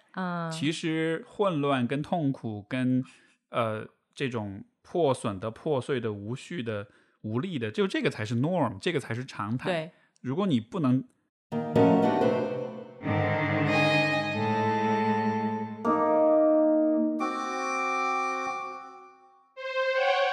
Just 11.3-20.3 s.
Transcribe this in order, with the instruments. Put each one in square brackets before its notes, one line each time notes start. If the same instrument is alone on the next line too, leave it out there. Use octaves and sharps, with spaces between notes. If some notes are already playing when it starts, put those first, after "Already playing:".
[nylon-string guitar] D#3 A#3
F3 A3 C#4 F#4 A#4 D#5
A3 B3 D4 D#4 F#4 G4
C3 A3 C4 B4 C5
[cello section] G#2 D3 D#3
[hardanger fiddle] D#5 G#5
[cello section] A2 G#3 [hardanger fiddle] A4
[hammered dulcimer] A#3 D#4
[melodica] C4 F#4 D6
[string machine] C5
C#5 F#5 G5